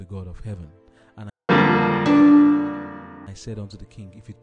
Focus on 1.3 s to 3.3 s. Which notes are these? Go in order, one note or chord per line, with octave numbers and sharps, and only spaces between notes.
F2 D3 G3 A#3
D4